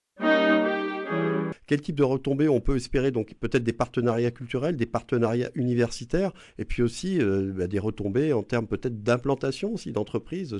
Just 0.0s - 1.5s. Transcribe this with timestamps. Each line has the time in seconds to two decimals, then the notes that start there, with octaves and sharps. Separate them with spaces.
0.20 G3 A#3 C#4 D#4
0.63 G4
1.05 E3 G3 C#4 G#4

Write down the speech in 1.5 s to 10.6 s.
Quel type de retombées on peut espérer Donc peut-être des partenariats culturels, des partenariats universitaires, et puis aussi euh, bah, des retombées en termes peut-être d'implantation aussi d'entreprises